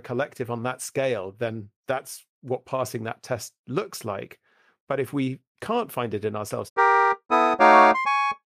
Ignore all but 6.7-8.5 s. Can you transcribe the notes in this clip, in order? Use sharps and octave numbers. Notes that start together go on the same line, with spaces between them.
G4 A#4
B3 E4 A4 D#6
A3 D#4 F#4 C#5 F5 D6
C6
G#5 C#6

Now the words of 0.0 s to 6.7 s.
collective on that scale, then that's what passing that test looks like. But if we can't find it in ourselves